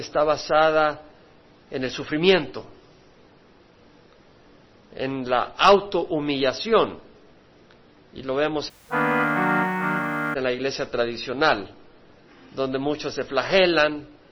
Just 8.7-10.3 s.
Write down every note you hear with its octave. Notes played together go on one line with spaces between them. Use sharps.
D#3 A#3 B3 D4 B4
F#3 F#4
D#3 A#3 D4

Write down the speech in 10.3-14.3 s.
en la iglesia tradicional, donde muchos se flagelan,